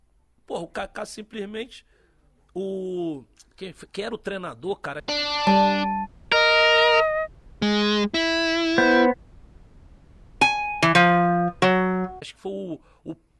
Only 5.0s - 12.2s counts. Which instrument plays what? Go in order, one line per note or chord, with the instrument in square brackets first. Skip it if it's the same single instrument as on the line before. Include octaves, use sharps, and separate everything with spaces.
[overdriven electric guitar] D4
[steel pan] G3 [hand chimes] A5
[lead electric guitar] A#4 [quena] D#5
[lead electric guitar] G#3
E4
[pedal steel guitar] B3 C5 G6
[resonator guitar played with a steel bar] G#5
E3
F3
F#3